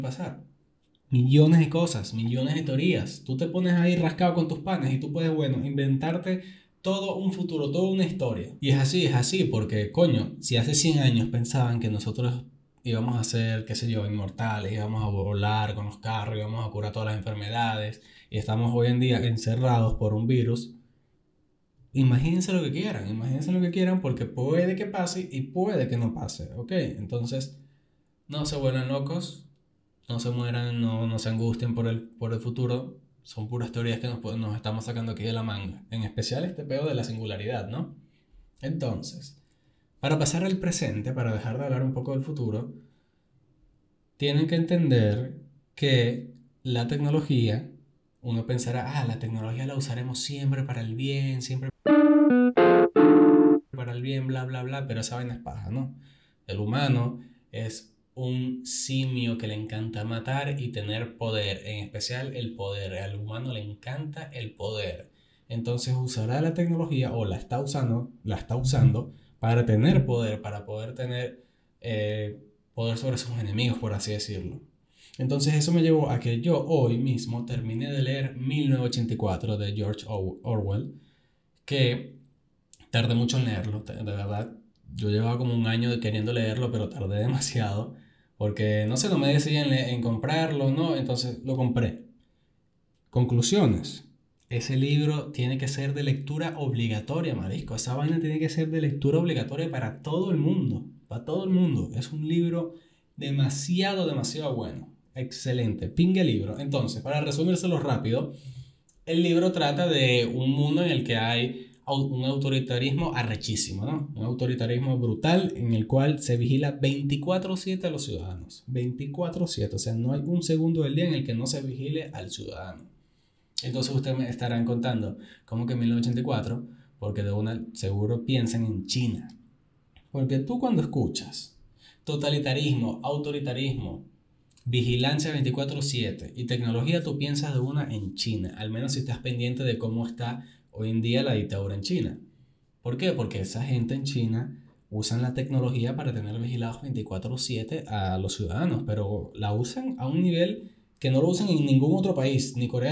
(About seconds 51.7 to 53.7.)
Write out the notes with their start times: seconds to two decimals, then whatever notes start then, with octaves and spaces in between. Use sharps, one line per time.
51.87 D4 D#4 D5
52.30 B3
52.57 F4 G#4 A4 C5 F5
52.96 D4 D#4 F4 A4